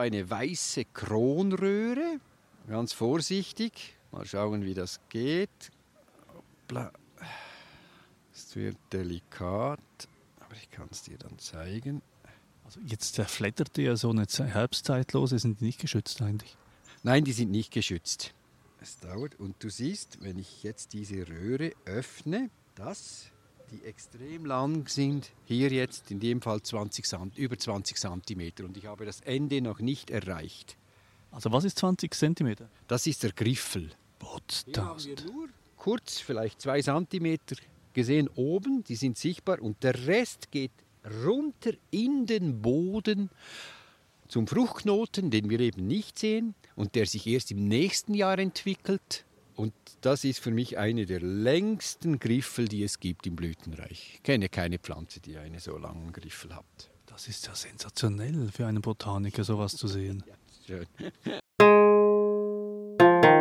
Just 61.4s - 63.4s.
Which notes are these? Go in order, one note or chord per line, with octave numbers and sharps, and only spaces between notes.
G#3
F3
D#3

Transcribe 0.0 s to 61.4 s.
eine weiße Kronröhre, ganz vorsichtig. Mal schauen, wie das geht. Es wird delikat, aber ich kann es dir dann zeigen. Also jetzt zerflettert ja so eine Herbstzeitlose, sind die nicht geschützt eigentlich? Nein, die sind nicht geschützt. Es dauert und du siehst, wenn ich jetzt diese Röhre öffne, dass die extrem lang sind, hier jetzt in dem Fall 20 über 20 cm und ich habe das Ende noch nicht erreicht. Also was ist 20 cm? Das ist der Griffel. Hier haben wir nur kurz, vielleicht 2 cm gesehen oben, die sind sichtbar und der Rest geht runter in den Boden zum Fruchtknoten, den wir eben nicht sehen und der sich erst im nächsten Jahr entwickelt. Und das ist für mich eine der längsten Griffel, die es gibt im Blütenreich. Ich kenne keine Pflanze, die einen so langen Griffel hat. Das ist ja sensationell für einen Botaniker, sowas zu sehen. Ja, schön.